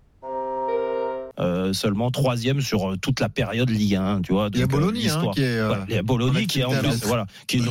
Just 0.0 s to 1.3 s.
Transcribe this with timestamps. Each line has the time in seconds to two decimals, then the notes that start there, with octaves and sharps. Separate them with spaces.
0.23 C3 A#5
0.68 A#4